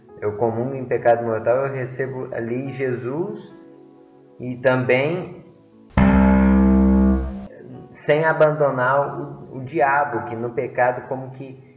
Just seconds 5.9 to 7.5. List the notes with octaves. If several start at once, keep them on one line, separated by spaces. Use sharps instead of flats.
C2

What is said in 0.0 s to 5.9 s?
eu comungo em pecado mortal, eu recebo ali Jesus e também